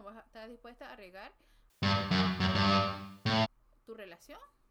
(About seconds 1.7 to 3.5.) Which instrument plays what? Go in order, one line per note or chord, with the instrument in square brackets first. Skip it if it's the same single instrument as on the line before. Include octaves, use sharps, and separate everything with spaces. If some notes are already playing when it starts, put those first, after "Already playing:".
[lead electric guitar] G2
F#2
F#2
G2
A2